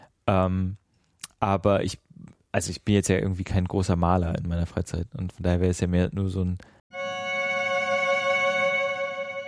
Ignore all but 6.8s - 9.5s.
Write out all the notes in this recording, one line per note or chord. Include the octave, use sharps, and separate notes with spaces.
C#5 F#5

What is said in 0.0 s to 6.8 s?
Ähm, aber ich, also ich bin jetzt ja irgendwie kein großer Maler in meiner Freizeit und von daher wäre es ja mehr nur so ein,